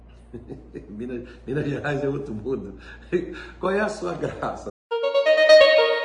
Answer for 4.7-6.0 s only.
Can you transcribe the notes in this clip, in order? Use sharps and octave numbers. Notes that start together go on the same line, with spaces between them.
A#4
C#5
C#5
D#5
D#5
D#5
C#5
A#4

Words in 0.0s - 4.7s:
Minas, Minas Gerais é outro mundo. Qual é a sua graça?